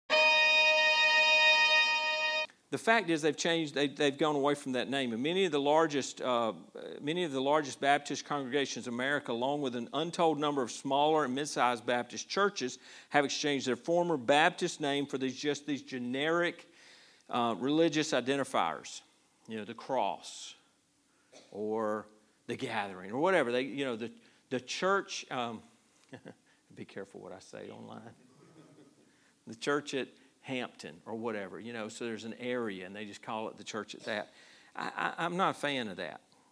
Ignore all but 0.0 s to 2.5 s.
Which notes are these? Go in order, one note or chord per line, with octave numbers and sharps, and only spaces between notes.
D#5 A#5